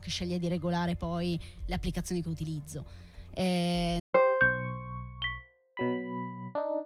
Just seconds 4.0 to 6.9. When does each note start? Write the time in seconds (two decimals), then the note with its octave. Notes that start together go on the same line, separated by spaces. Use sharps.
4.14 G4 C5
4.41 B1 C#6 G6
5.22 B6 G7
5.77 B2 F#3 B5
6.55 D4 D#4